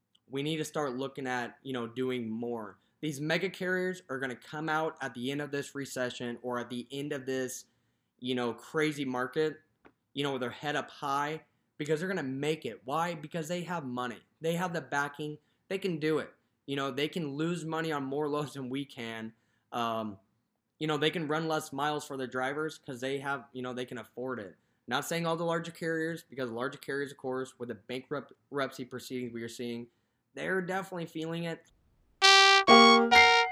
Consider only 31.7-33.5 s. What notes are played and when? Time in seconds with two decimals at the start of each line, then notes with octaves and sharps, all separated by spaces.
32.23 G4
32.68 A#3 G4 C#6
33.11 A#4 F#5 C7